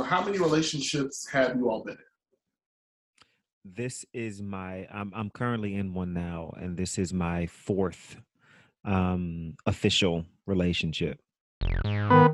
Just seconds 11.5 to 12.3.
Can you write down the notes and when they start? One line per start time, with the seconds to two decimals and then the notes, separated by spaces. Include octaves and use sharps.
11.61 F1
11.84 G#2
12.10 D#3 B3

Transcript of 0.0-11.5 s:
How many relationships have you all been in? This is my I'm I'm currently in one now and this is my fourth um official relationship